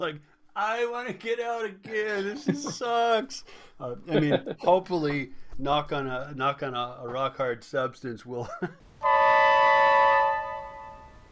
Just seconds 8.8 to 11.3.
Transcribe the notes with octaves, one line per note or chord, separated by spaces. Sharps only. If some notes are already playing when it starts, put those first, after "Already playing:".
C#5 D#5 A5 B5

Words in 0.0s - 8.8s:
Like I want to get out again. This sucks. Uh, I mean, hopefully, knock on a knock on a, a rock hard substance will